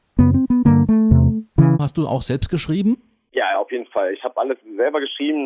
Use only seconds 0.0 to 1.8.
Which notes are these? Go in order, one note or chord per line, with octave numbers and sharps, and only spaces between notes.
F#2 C#3 B3
C4
B3
G2 D3 A#3
A3
E2 C3
C#3 E3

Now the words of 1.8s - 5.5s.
Hast du auch selbst geschrieben? Ja, auf jeden Fall. Ich habe alles selber geschrieben.